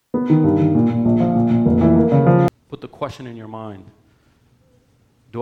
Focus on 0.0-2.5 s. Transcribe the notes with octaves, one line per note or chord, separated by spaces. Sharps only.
B3
D#3
G2
D#3
A#2
A#2
A#1
F3
A#2
A#2
F1
E3
A#3
C#3
F3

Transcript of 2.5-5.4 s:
put the question in your mind Do